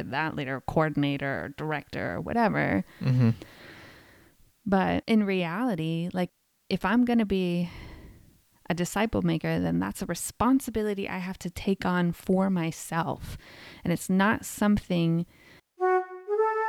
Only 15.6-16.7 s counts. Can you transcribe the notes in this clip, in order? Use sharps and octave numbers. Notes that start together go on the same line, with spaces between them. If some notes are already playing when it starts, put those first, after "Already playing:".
F#4
G#4
A4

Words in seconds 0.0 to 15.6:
that leader, coordinator or director or whatever. Mm-hmm. But in reality, like if I'm going to be a disciple maker, then that's a responsibility I have to take on for myself. And it's not something